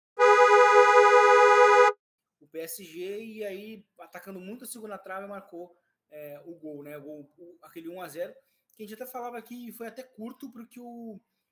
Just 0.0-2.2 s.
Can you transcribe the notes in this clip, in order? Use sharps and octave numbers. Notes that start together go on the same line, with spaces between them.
G#4 B4